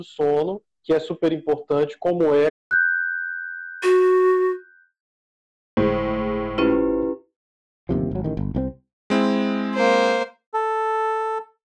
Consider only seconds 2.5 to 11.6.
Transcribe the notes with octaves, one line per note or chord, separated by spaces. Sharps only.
F#6 G6
F#4
G1 A2 G#3 C5
C#4 E4 F4 G4 B4
G1 D#2 C3 F3
G#1 F#3
A1 D#3
G1
C2 E3 C4
G#3 C4 E4
A#3 C5
A4